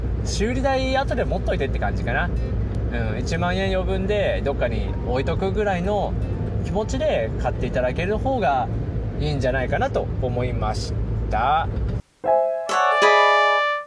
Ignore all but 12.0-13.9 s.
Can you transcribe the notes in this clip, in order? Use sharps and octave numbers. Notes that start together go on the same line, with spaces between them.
C5 E5 G#5
A4 C#5 D5 F#5
G#4 D#5 B5